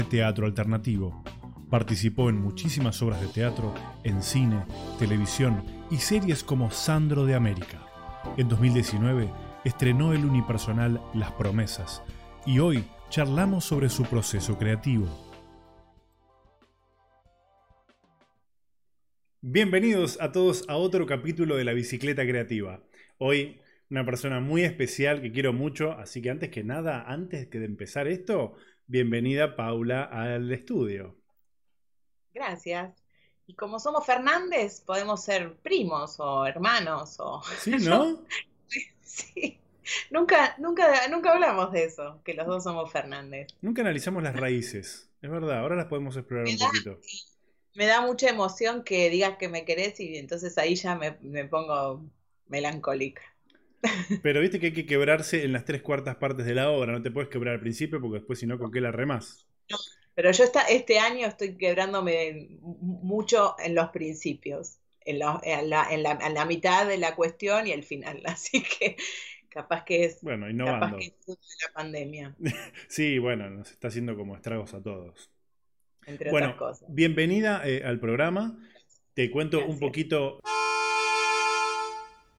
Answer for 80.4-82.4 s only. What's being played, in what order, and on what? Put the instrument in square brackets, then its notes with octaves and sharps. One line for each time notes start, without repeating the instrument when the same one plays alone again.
[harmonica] F4 A4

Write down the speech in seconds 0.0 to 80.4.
teatro alternativo. Participó en muchísimas obras de teatro, en cine, televisión y series como Sandro de América. En 2019 estrenó el unipersonal Las Promesas y hoy charlamos sobre su proceso creativo. Bienvenidos a todos a otro capítulo de la bicicleta creativa. Hoy una persona muy especial que quiero mucho, así que antes que nada, antes que de empezar esto, bienvenida Paula al estudio. Gracias. Y como somos Fernández, podemos ser primos o hermanos o... Sí, ¿no? sí. Nunca, nunca, nunca hablamos de eso, que los dos somos Fernández. Nunca analizamos las raíces. Es verdad, ahora las podemos explorar un poquito me da mucha emoción que digas que me querés y entonces ahí ya me, pongo melancólica. Pero viste que hay que quebrarse en las tres cuartas partes de la obra, no te puedes quebrar al principio porque después si no, ¿con qué la remas? pero yo este año estoy quebrándome mucho en los principios, en, la, mitad de la cuestión y el final, así que capaz que es, bueno, innovando. Capaz que es la pandemia. sí, bueno, nos está haciendo como estragos a todos bueno, Bienvenida eh, al programa. Te cuento un poquito